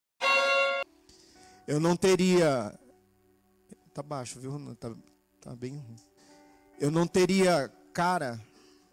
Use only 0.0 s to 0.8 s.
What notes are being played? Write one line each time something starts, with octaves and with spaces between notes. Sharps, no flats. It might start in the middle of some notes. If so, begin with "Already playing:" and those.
C#5 F5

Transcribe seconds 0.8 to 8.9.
Eu não teria. Tá baixo, viu? Tá, tá bem eu não teria cara